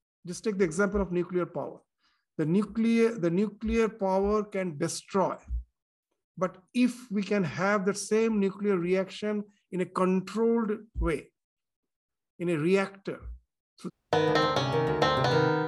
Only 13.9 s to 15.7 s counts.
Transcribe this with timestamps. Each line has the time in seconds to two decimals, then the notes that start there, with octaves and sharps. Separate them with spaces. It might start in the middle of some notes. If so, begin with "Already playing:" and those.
14.13 D#3 B3
14.27 D2
14.35 C4
14.42 D2
14.56 C3 C#4
14.72 D#3
14.87 D2
15.01 D2 C4
15.17 C3
15.24 B3
15.31 D#3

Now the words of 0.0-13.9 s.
Just take the example of nuclear power the nuclear the nuclear power can destroy but if we can have the same nuclear reaction in a controlled way in a reactor through